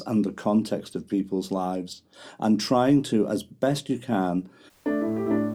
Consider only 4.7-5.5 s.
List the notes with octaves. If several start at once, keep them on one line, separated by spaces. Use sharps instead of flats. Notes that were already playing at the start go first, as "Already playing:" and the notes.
A3 D4
A2 E4
G4
A2 E4
D4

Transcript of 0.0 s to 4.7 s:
and the context of people's lives, and trying to, as best you can,